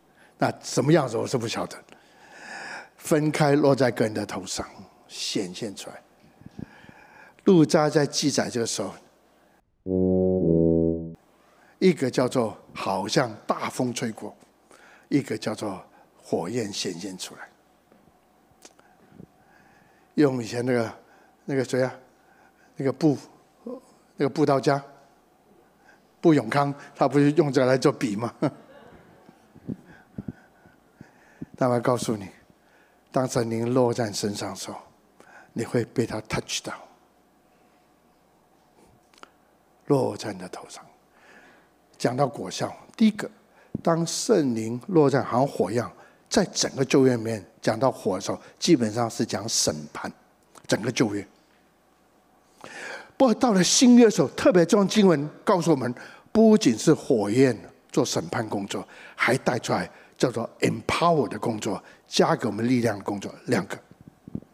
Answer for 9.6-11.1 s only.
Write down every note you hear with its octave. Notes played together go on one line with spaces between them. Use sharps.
F#2
E2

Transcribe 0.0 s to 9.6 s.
那什么样子我是不晓得，分开落在个人的头上显现出来。路加在记载这个时候，